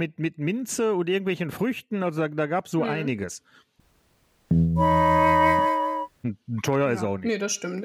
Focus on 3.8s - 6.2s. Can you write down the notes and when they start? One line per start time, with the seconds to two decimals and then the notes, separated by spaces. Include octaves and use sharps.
4.51 E2
4.77 D#4 C#5 B5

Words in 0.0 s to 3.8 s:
mit, mit Minze und irgendwelchen Früchten. Also da, da gab es so hm. einiges.